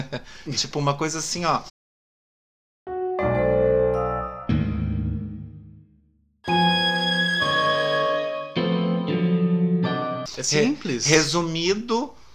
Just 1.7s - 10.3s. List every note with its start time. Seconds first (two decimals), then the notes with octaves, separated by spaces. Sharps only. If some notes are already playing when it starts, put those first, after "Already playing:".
2.87 F#4
3.19 B1 G#3 D5
3.35 A4 C5
3.94 F5 D#6 E6
4.49 D2 G#2 D#3 A#3
6.48 F3 B3 F4 G#5 G#6 D#7
7.42 D3 B3 C#5 D#5 C#6
8.57 F3 A3 B3 C4
9.08 D3 F3 F#3
9.83 C3 A4 D5 D#5 F#5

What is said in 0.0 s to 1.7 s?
tipo, uma coisa assim, ó.